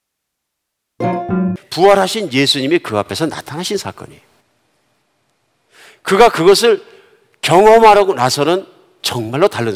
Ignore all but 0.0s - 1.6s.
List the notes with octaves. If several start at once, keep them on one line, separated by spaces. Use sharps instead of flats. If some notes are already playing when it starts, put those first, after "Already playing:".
F#3 F4 C5
F4
G#2 F#3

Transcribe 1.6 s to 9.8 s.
부활하신 예수님이 그 앞에서 나타나신 사건이에요. 그가 그것을 경험하고 나서는 정말로 다른